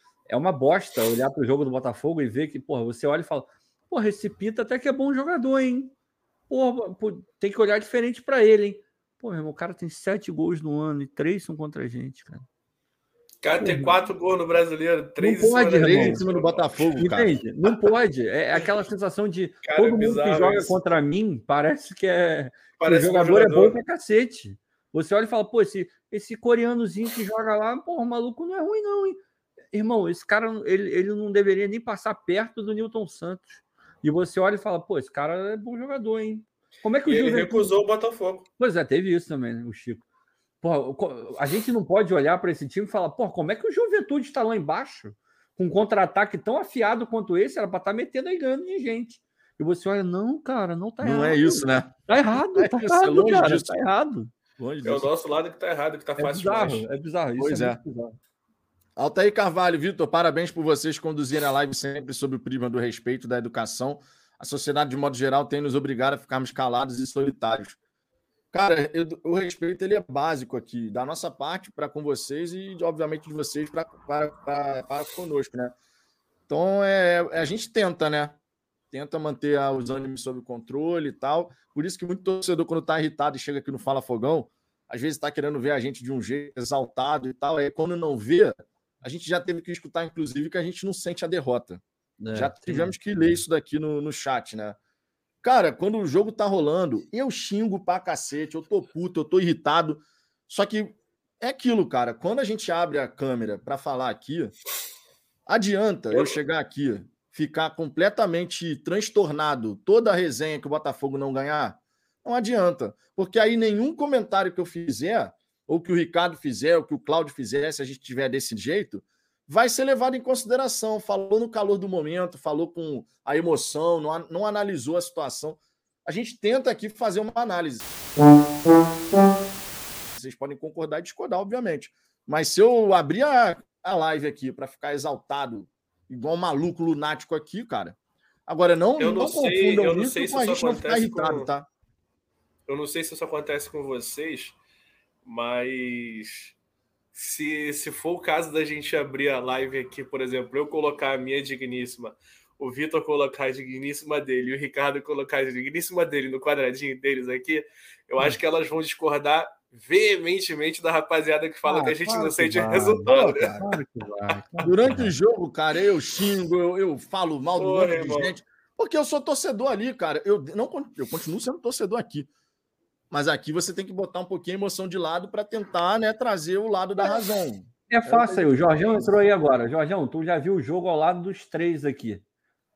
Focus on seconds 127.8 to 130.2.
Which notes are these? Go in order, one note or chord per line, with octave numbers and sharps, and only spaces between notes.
D3
E3
G3